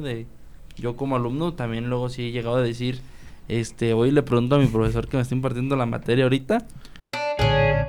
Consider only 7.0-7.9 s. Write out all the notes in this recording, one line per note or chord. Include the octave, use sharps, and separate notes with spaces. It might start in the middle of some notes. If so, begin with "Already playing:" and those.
D4
A#1 A2 D3 C#4 D4 G#4